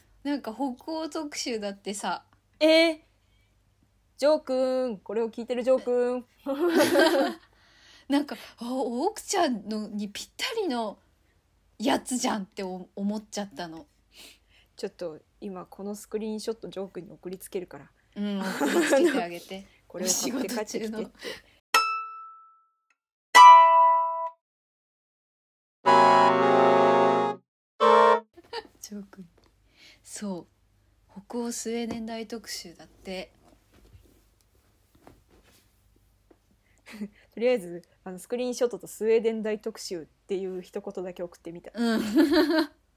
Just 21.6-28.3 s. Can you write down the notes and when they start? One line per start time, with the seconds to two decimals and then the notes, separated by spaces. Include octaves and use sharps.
21.74 E6
23.35 E5 B5 D6
25.87 C3 F#3 A#3 G#5 B5
26.41 G#4
27.81 A3 A4 A#4 C5 D5 C#6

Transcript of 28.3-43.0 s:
ジョー君。そう。北欧スウェーデン大特集だってとりあえずあのスクリーンショットとスウェーデン大特集っていう一言だけ送ってみた、うん。